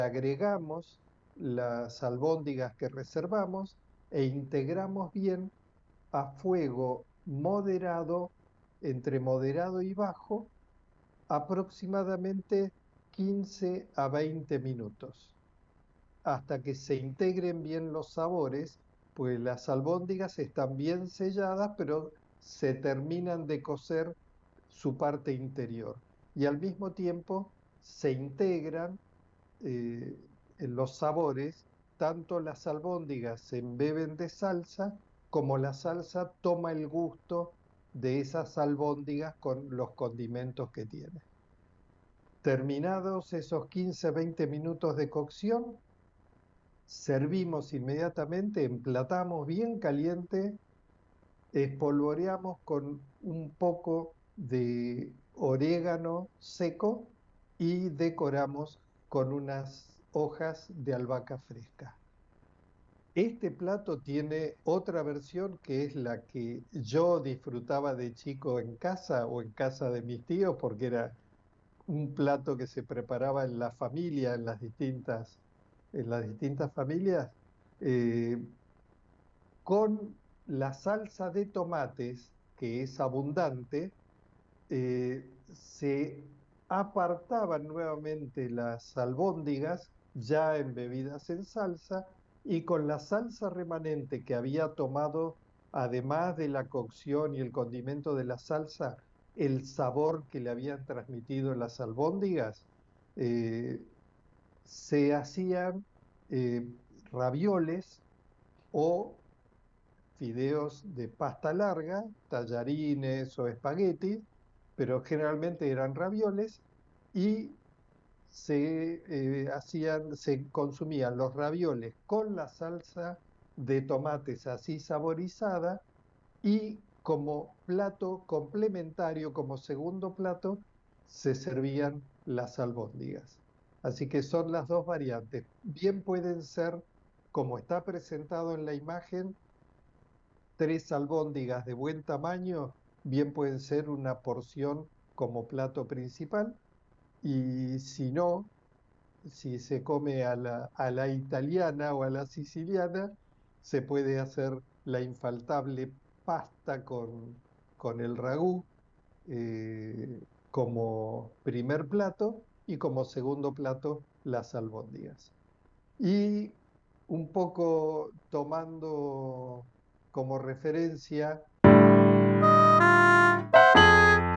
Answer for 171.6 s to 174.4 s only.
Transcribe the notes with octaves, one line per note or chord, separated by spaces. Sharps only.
A2 D3 G3
D#5
F4
C5 E5 F#5
F2 G#4 F#7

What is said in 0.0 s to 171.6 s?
agregamos las albóndigas que reservamos e integramos bien a fuego moderado, entre moderado y bajo, aproximadamente 15 a 20 minutos hasta que se integren bien los sabores, pues las albóndigas están bien selladas, pero se terminan de cocer su parte interior. Y al mismo tiempo se integran eh, los sabores, tanto las albóndigas se embeben de salsa, como la salsa toma el gusto de esas albóndigas con los condimentos que tiene. Terminados esos 15-20 minutos de cocción, servimos inmediatamente, emplatamos bien caliente, espolvoreamos con un poco de orégano seco y decoramos con unas hojas de albahaca fresca. Este plato tiene otra versión que es la que yo disfrutaba de chico en casa o en casa de mis tíos porque era un plato que se preparaba en la familia, en las distintas en las distintas familias, eh, con la salsa de tomates, que es abundante, eh, se apartaban nuevamente las albóndigas ya embebidas en salsa y con la salsa remanente que había tomado, además de la cocción y el condimento de la salsa, el sabor que le habían transmitido las albóndigas, eh, se hacían eh, ravioles o fideos de pasta larga, tallarines o espaguetis, pero generalmente eran ravioles y se eh, hacían, se consumían los ravioles con la salsa de tomates así saborizada y como plato complementario, como segundo plato, se servían las albóndigas. Así que son las dos variantes. Bien pueden ser, como está presentado en la imagen, tres albóndigas de buen tamaño, bien pueden ser una porción como plato principal. Y si no, si se come a la, italiana o a la siciliana, se puede hacer la infaltable pasta con, con el ragú eh, como primer plato y como segundo plato las albóndigas. Y un poco tomando como referencia